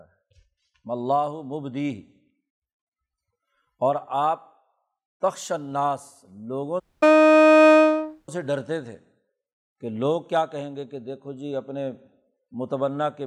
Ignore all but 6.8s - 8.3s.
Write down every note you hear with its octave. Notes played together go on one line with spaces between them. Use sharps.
D#4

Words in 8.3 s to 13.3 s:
سے ڈرتے تھے کہ لوگ کیا کہیں گے کہ دیکھو جی اپنے متبنہ کے